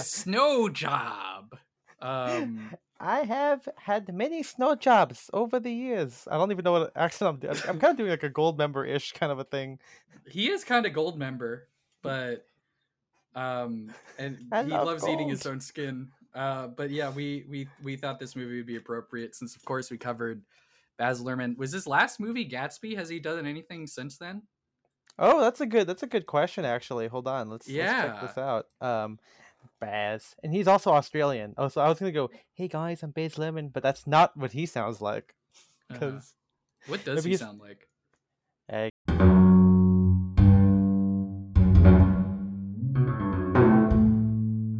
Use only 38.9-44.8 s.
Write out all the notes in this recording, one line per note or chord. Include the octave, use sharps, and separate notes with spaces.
E2
F#2
G2
F#2
E2
F#2
G2
C#3
B2
A2
G2
F#2
B2
A2
A2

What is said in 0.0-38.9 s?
snow job. Um, I have had many snow jobs over the years. I don't even know what accent I'm doing. I'm kind of doing like a Goldmember ish kind of a thing. he is kind of Goldmember, but um, and I he love loves eating his own skin. Uh, but yeah, we we we thought this movie would be appropriate since, of course, we covered Baz Luhrmann. Was his last movie Gatsby? Has he done anything since then? Oh, that's a good that's a good question actually. Hold on, let's, let's check this out. Um, Baz, and he's also Australian. Oh, so I was gonna go, hey guys, I'm Baz Lemon, but that's not what he sounds like. Uh-huh. Because What does he sound like? hey